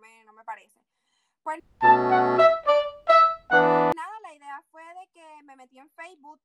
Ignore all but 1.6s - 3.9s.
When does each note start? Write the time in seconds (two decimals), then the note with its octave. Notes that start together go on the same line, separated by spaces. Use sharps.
1.82 B2 A3 C#4 A5
2.11 F#5
2.38 E5
2.67 D5
3.09 E5
3.51 E3 B3 D4 F#5